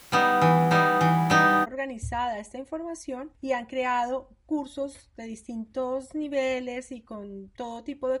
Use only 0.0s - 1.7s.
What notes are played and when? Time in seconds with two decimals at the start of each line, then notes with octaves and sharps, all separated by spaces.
0.12 G3 B3 D#4
0.41 E3
0.71 G3 B3 D#4
1.01 E3
1.30 G3 B3 D#4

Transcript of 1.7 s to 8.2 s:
organizada esta información y han creado cursos de distintos niveles y con todo tipo de